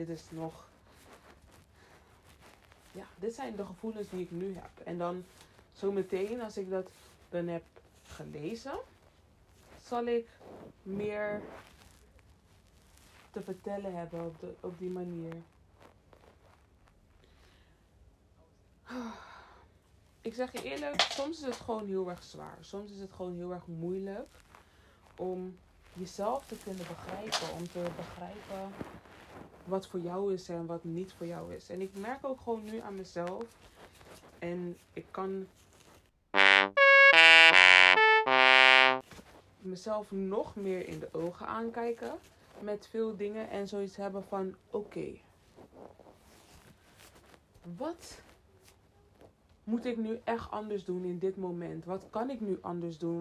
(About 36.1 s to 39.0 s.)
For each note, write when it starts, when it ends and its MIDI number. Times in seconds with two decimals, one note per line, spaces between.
36.35 36.61 43
36.77 37.09 73
37.13 37.49 52
37.52 37.92 42
37.96 38.20 69
38.27 38.96 48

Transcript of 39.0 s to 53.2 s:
mezelf nog meer in de ogen aankijken met veel dingen en zoiets hebben van oké. wat moet ik nu echt anders doen in dit moment? Wat kan ik nu anders doen?